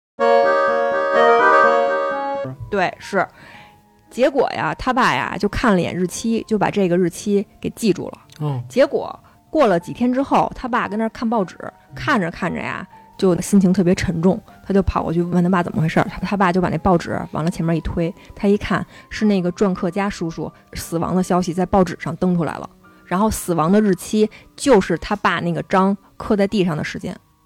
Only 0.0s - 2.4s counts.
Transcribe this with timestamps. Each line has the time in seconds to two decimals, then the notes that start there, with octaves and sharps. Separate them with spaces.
0.20 A#3 C#5
0.43 D#4 G4
0.67 A#3
0.91 D#4 G4
1.15 A#3 D#5
1.27 A#4
1.39 D#4 G4 B4
1.52 C#5
1.63 A#3 C#5
1.87 D#4 G4
2.11 C#4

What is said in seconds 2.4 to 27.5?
对，是。结果呀，他爸呀就看了眼日期，就把这个日期给记住了。嗯，结果过了几天之后，他爸跟那儿看报纸，看着看着呀，就心情特别沉重，他就跑过去问他爸怎么回事儿。他他爸就把那报纸往了前面一推，他一看是那个篆刻家叔叔死亡的消息在报纸上登出来了，然后死亡的日期就是他爸那个章刻在地上的时间。